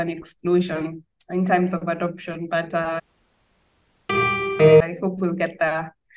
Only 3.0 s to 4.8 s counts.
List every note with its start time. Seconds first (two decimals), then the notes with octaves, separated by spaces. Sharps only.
4.10 G4
4.60 D#3